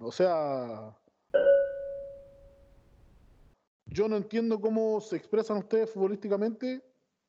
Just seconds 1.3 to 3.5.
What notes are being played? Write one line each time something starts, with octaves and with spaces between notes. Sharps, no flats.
C5 C#5